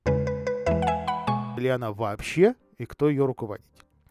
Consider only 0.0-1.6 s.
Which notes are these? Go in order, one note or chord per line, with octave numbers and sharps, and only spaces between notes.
E2 C#3 G#3 B4
B4
B4
E2 E3 G#3 B4 E5
F#5
E5 G#5
F#5 B5
B2 G#3 G#5 C#6